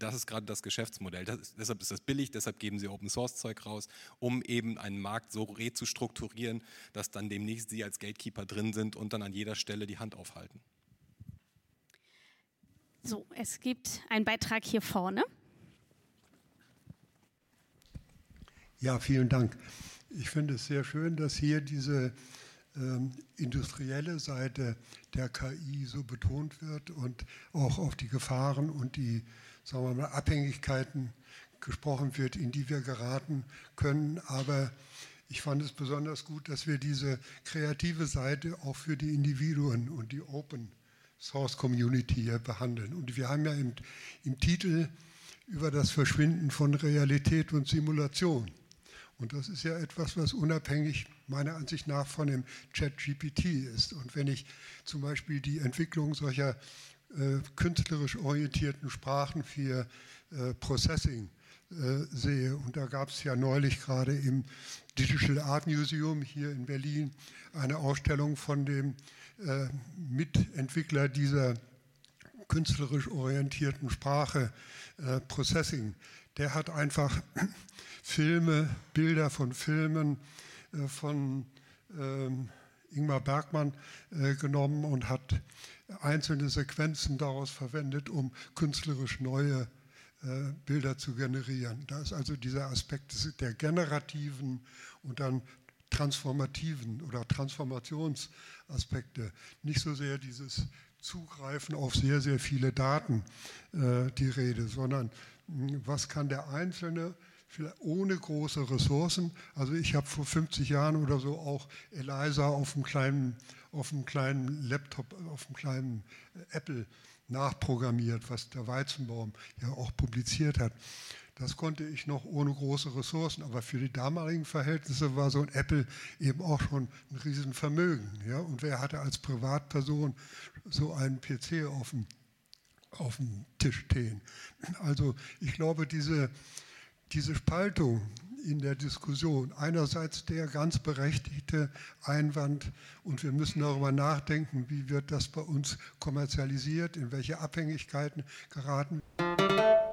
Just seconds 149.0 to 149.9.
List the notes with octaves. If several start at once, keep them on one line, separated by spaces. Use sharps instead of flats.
F3
G3
G3
A3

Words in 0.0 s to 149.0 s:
Das ist gerade das Geschäftsmodell. Das ist, deshalb ist das billig, deshalb geben sie Open Source Zeug raus, um eben einen Markt so rezustrukturieren, dass dann demnächst sie als Gatekeeper drin sind und dann an jeder Stelle die Hand aufhalten. So, es gibt einen Beitrag hier vorne. Ja, vielen Dank. Ich finde es sehr schön, dass hier diese ähm, industrielle Seite der KI so betont wird und auch auf die Gefahren und die sagen wir mal, Abhängigkeiten gesprochen wird, in die wir geraten können. Aber ich fand es besonders gut, dass wir diese kreative Seite auch für die Individuen und die Open Source Community hier behandeln. Und wir haben ja im, im Titel über das Verschwinden von Realität und Simulation und das ist ja etwas, was unabhängig meiner Ansicht nach von dem Chat-GPT ist. Und wenn ich zum Beispiel die Entwicklung solcher äh, künstlerisch orientierten Sprachen für äh, Processing äh, sehe, und da gab es ja neulich gerade im Digital Art Museum hier in Berlin eine Ausstellung von dem äh, Mitentwickler dieser künstlerisch orientierten Sprache äh, Processing. Der hat einfach Filme, Bilder von Filmen äh, von ähm, Ingmar Bergmann äh, genommen und hat einzelne Sequenzen daraus verwendet, um künstlerisch neue Bilder zu generieren. Da ist also dieser Aspekt der generativen und dann transformativen oder Transformationsaspekte, nicht so sehr dieses Zugreifen auf sehr, sehr viele Daten äh, die Rede, sondern hm, was kann der Einzelne ohne große Ressourcen. Also ich habe vor 50 Jahren oder so auch Eliza auf einem kleinen, auf einem kleinen Laptop, auf einem kleinen äh, Apple nachprogrammiert, was der Weizenbaum ja auch publiziert hat. Das konnte ich noch ohne große Ressourcen, aber für die damaligen Verhältnisse war so ein Apple eben auch schon ein Riesenvermögen. Ja? Und wer hatte als Privatperson so einen PC auf dem, auf dem Tisch stehen? Also ich glaube, diese, diese Spaltung in der Diskussion, einerseits der ganz berechtigte Einwand, und wir müssen darüber nachdenken, wie wird das bei uns kommerzialisiert, in welche Abhängigkeiten geraten